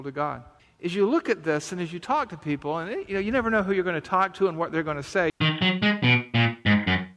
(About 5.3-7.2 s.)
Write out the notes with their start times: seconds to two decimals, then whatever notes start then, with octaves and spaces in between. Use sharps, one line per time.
5.41 D#3
5.62 F#3
5.82 G#3
6.04 B2
6.35 A#2
6.66 G#2
6.87 F#2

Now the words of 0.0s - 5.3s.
to God as you look at this and as you talk to people, and you know, you never know who you're going to talk to and what they're going to say.